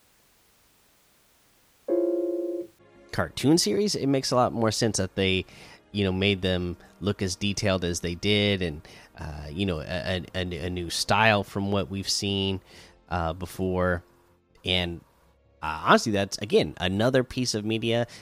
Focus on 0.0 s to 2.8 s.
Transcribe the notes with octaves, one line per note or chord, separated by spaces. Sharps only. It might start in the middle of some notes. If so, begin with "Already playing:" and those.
E4 F4 G#4 C5 C#5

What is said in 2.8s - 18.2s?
cartoon series, it makes a lot more sense that they, you know, made them look as detailed as they did, and uh, you know, a, a, a, new style from what we've seen uh, before. And uh, honestly, that's again another piece of media